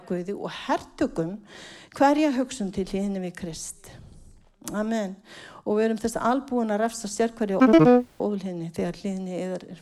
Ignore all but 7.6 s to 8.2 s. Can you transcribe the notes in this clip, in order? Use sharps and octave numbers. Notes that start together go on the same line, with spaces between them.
C4
A3
E4
D#3
B3